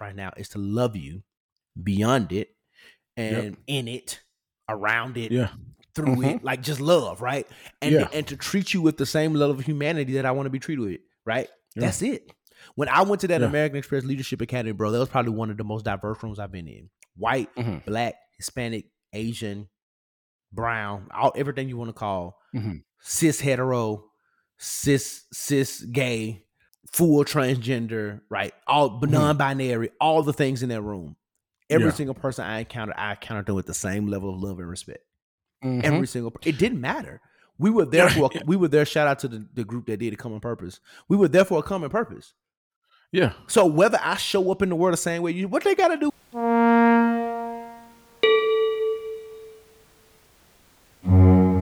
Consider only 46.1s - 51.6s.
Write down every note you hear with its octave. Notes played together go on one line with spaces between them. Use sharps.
A#3
A4
F#2